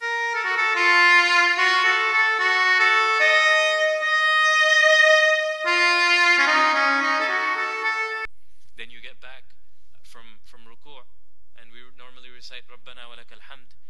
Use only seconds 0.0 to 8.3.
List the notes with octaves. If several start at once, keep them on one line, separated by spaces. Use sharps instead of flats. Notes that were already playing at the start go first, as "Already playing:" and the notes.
Already playing: A#4
A4
F#4
A4
F4
F#4
A4
A4
F#4
A4
D#5
D#5
F4
C#4
D#4
C#4
D#4
A4
F#4
A4
A4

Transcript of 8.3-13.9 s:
Then you get back from, from ruku' and we normally recite Rabbana wa lakal hamd.